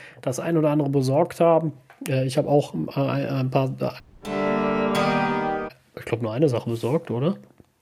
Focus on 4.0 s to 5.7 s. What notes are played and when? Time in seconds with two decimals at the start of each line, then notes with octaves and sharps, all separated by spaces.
4.25 D3 G3 A3 A#3
4.95 D#3 B3 G4 D#5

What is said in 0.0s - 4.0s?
das ein oder andere besorgt haben. ich habe auch ein paar,